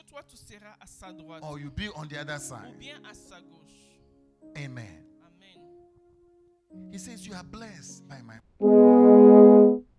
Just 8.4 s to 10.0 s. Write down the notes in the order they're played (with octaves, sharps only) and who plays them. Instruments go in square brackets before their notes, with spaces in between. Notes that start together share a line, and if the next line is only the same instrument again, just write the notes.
[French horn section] G#3 B3 G#4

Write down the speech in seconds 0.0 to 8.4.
toi tu seras à sa droite? Or you be on the other ou side? bien à sa gauche? Amen. He says, You are blessed by my